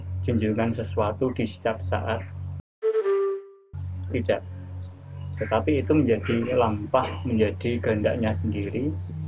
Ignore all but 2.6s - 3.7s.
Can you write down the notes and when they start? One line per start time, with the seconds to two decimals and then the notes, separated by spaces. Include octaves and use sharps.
2.83 A4
2.93 A4
3.03 G4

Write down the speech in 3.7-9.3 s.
Tidak. Tetapi itu menjadi lampah menjadi kehendaknya sendiri